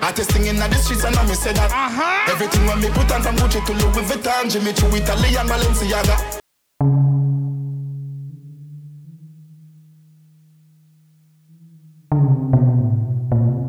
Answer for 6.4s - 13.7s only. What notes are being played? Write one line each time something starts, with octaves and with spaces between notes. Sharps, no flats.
C#3
D#3
D3
E3
D#3
E3
D#3
D3
D3
C#3
C3
B2
A2
B2
A#2
C3